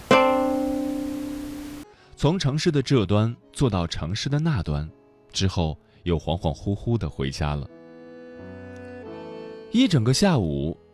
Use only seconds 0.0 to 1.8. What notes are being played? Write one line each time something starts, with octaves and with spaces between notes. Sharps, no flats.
C4 D4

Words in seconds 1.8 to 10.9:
从城市的这端坐到城市的那端，之后又恍恍惚惚的回家了。一整个下午，